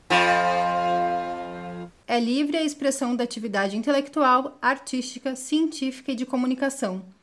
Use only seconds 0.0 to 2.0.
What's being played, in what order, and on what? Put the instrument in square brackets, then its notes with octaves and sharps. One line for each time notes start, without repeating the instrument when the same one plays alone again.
[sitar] F2 F3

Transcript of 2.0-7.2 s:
É livre a expressão da atividade intelectual, artística, científica e de comunicação,